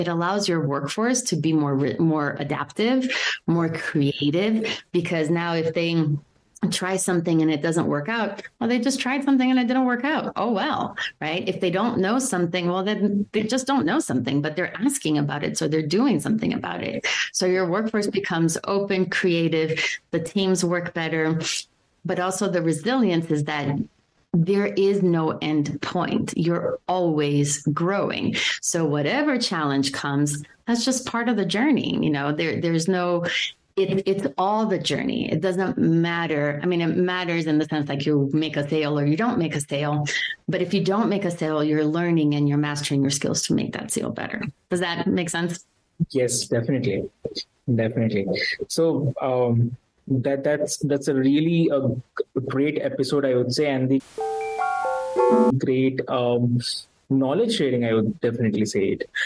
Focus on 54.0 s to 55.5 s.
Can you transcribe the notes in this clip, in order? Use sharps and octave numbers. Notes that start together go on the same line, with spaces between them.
A4 G5
D7
F#5 G5 C#6 F6
C5 A5
F#4 G4 B4 A5 C#6
A3 A#3 C#4